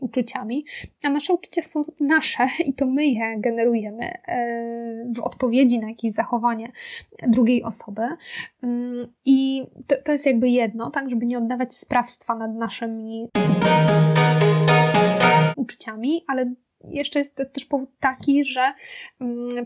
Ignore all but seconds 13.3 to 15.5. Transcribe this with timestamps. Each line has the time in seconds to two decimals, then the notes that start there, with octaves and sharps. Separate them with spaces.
13.35 F#3 G#3
13.44 D#3
13.49 F3
13.62 F3 B3 D#4 A#4
13.76 D#3
13.88 D#3 G#3
14.15 B3 D#4 A#4
14.41 G#3
14.68 B3 D#4 A#4
14.94 F3 G#3
15.07 F#3
15.20 F3 B3 D#4 A#4
15.34 D#3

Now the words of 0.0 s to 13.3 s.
uczuciami, a nasze uczucia są nasze i to my je generujemy e, w odpowiedzi na jakieś zachowanie drugiej osoby. Mm, I to, to jest jakby jedno, tak, żeby nie oddawać sprawstwa nad naszymi